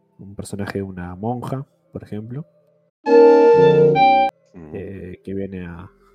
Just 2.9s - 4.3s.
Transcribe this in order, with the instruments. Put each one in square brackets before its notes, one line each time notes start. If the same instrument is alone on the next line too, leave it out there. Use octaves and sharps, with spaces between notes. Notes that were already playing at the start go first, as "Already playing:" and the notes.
[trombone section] A#3 C#4 D#4 [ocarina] A#4 [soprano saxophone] A5
[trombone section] F2 D3 F#3
[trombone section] B1 C#4 [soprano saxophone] G5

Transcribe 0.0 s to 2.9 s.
un personaje, una monja, por ejemplo,